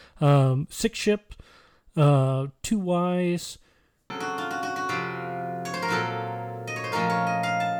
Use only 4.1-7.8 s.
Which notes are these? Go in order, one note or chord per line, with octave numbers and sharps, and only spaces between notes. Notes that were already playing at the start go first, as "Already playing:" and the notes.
Already playing: C#3 F#3 C4 A4
F#4
F4
F#4
F#4
F#4
F2 C3 F3 C4
C#5
C5
A#4
A#2 F#3 C4 F4 A4
D#5
C#5
C5
A#2 F3 A3 C#4 F4 A#4
C#5
D#5
F5
A5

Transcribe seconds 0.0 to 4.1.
Um, six ship, uh, two Ys,